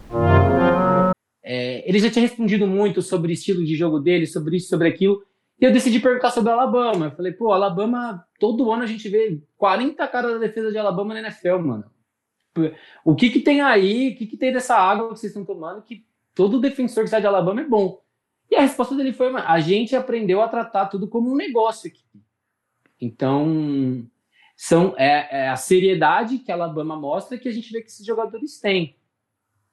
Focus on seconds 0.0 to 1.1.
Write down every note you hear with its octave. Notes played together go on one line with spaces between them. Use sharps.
F#2 A#2 D#3 A#3 F4
C3
C#3 F#3 C4 F4
F3
C#3 F3 F#3 A#3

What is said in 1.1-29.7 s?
é, ele já tinha respondido muito sobre o estilo de jogo dele, sobre isso, sobre aquilo. E eu decidi perguntar sobre o Alabama. Eu falei, pô, Alabama, todo ano a gente vê 40 caras da defesa de Alabama na NFL, mano. O que que tem aí, o que que tem dessa água que vocês estão tomando que todo defensor que sai de Alabama é bom? E a resposta dele foi, a gente aprendeu a tratar tudo como um negócio aqui. Então, são, é, é a seriedade que a Alabama mostra que a gente vê que esses jogadores têm.